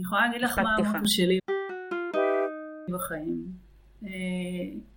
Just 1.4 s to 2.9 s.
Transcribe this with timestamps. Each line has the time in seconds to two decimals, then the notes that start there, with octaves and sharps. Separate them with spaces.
1.48 G4
1.69 F#4
1.91 F4
2.13 D#4 G4 B4 E5